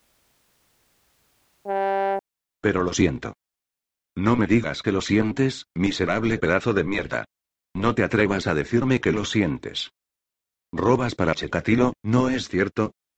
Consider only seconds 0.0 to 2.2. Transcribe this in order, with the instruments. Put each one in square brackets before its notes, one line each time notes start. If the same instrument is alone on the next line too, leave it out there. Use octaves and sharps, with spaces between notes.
[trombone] G3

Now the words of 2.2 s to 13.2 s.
Pero lo siento. No me digas que lo sientes, miserable pedazo de mierda. No te atrevas a decirme que lo sientes. ¿Robas para Checatilo, no es cierto?